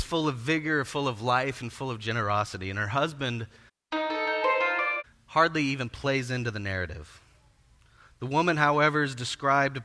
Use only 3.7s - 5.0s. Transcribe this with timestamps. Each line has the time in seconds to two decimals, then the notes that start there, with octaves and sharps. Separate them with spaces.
3.92 D#4
4.10 A4
4.27 D#4
4.44 C5
4.60 F4
4.79 D5